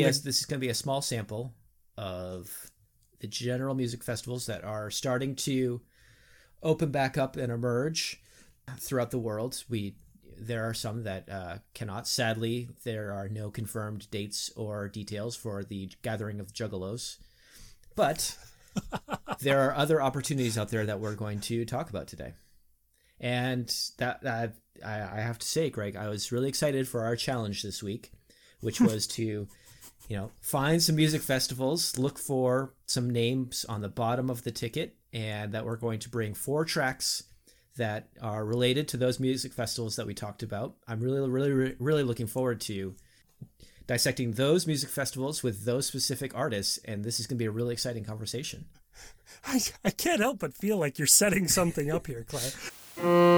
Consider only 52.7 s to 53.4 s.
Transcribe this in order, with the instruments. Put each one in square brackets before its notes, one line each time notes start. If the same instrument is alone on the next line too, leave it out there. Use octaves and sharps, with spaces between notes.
[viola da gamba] F3